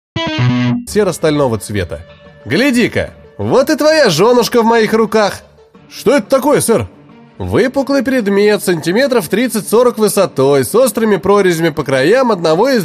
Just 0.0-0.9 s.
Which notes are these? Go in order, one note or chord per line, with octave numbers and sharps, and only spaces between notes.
E4
D#4
B2
B2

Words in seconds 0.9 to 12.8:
серо-стального цвета. «Гляди-ка, вот и твоя женушка в моих руках!» «Что это такое, сэр?» Выпуклый предмет, сантиметров 30-40 высотой, с острыми прорезями по краям одного из